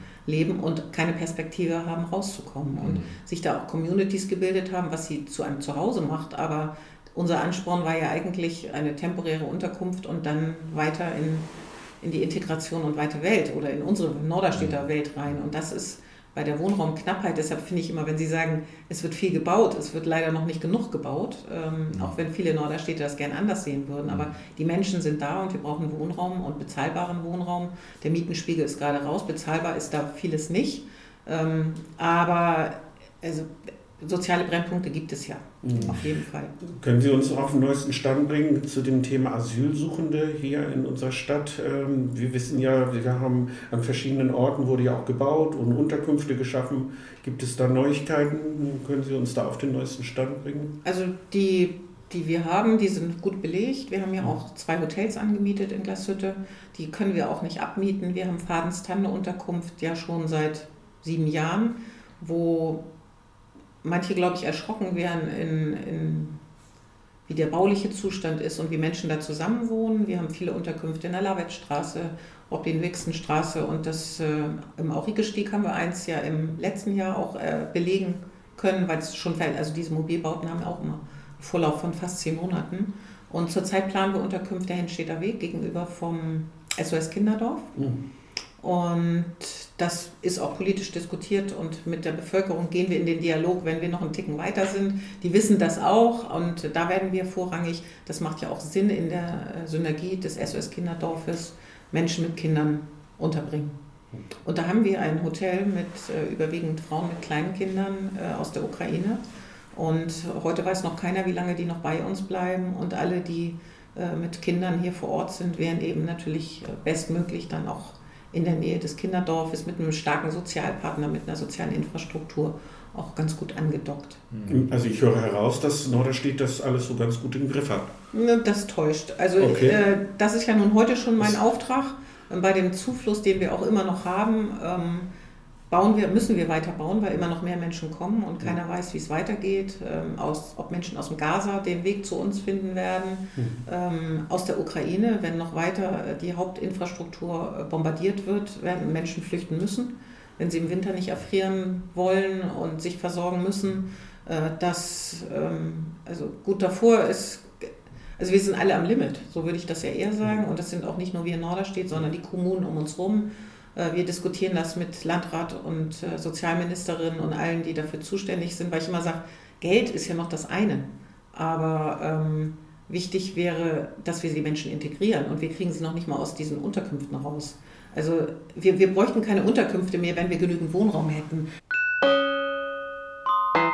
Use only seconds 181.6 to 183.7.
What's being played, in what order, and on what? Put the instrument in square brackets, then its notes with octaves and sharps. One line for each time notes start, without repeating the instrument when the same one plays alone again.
[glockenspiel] F#6 E7
[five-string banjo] C#4 [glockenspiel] D#6 G7
[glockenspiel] C6 D#6
[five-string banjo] E3 [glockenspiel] A#5 C7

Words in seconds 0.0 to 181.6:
leben und keine Perspektive haben, rauszukommen und mhm. sich da auch Communities gebildet haben, was sie zu einem Zuhause macht, aber unser Ansporn war ja eigentlich eine temporäre Unterkunft und dann weiter in in die Integration und weite Welt oder in unsere Norderstädter Welt rein. Und das ist bei der Wohnraumknappheit, deshalb finde ich immer, wenn Sie sagen, es wird viel gebaut, es wird leider noch nicht genug gebaut, ähm, ja. auch wenn viele Norderstädte das gern anders sehen würden. Aber die Menschen sind da und wir brauchen Wohnraum und bezahlbaren Wohnraum. Der Mietenspiegel ist gerade raus, bezahlbar ist da vieles nicht. Ähm, aber also, soziale Brennpunkte gibt es ja, mhm. auf jeden Fall. Können Sie uns auf den neuesten Stand bringen zu dem Thema Asylsuchende hier in unserer Stadt? Ähm, wir wissen ja, wir haben an verschiedenen Orten wurde ja auch gebaut und Unterkünfte geschaffen. Gibt es da Neuigkeiten? Können Sie uns da auf den neuesten Stand bringen? Also die die wir haben, die sind gut belegt. Wir haben ja auch zwei Hotels angemietet in Glashütte. Die können wir auch nicht abmieten. Wir haben Fadenstanne Unterkunft ja schon seit sieben Jahren, wo manche, glaube ich, erschrocken wären, in, in, wie der bauliche Zustand ist und wie Menschen da zusammenwohnen. Wir haben viele Unterkünfte in der Lawettstraße, Robin-Wixen-Straße und das äh, im Aurigestieg haben wir eins ja im letzten Jahr auch äh, belegen können, weil es schon. Also diese Mobilbauten haben auch immer einen Vorlauf von fast zehn Monaten. Und zurzeit planen wir Unterkünfte Henstedter Weg gegenüber vom SOS Kinderdorf. Mhm. Und das ist auch politisch diskutiert und mit der Bevölkerung gehen wir in den Dialog, wenn wir noch einen Ticken weiter sind. Die wissen das auch und da werden wir vorrangig, das macht ja auch Sinn in der Synergie des SOS Kinderdorfes, Menschen mit Kindern unterbringen. Und da haben wir ein Hotel mit äh, überwiegend Frauen mit kleinen Kindern äh, aus der Ukraine. Und heute weiß noch keiner, wie lange die noch bei uns bleiben. Und alle, die äh, mit Kindern hier vor Ort sind, werden eben natürlich bestmöglich dann auch in der Nähe des Kinderdorfes mit einem starken Sozialpartner, mit einer sozialen Infrastruktur auch ganz gut angedockt. Mhm. Also ich höre heraus, dass Norderstedt das alles so ganz gut im Griff hat. Ne, das täuscht. Also okay. äh, das ist ja nun heute schon mein das Auftrag. Bei dem Zufluss, den wir auch immer noch haben, ähm, bauen wir, müssen wir weiter bauen, weil immer noch mehr Menschen kommen und keiner weiß, wie es weitergeht. Ähm, aus, ob Menschen aus dem Gaza den Weg zu uns finden werden, mhm. ähm, aus der Ukraine, wenn noch weiter äh, die Hauptinfrastruktur äh, bombardiert wird, werden Menschen flüchten müssen, wenn sie im Winter nicht erfrieren wollen und sich versorgen müssen. Äh, das, ähm, also gut davor ist also wir sind alle am Limit, so würde ich das ja eher sagen. Und das sind auch nicht nur wir in Norderstedt, sondern die Kommunen um uns herum. Äh, wir diskutieren das mit Landrat und äh, Sozialministerin und allen, die dafür zuständig sind, weil ich immer sage, Geld ist ja noch das eine. Aber ähm, wichtig wäre, dass wir die Menschen integrieren und wir kriegen sie noch nicht mal aus diesen Unterkünften raus. Also wir, wir bräuchten keine Unterkünfte mehr, wenn wir genügend Wohnraum hätten.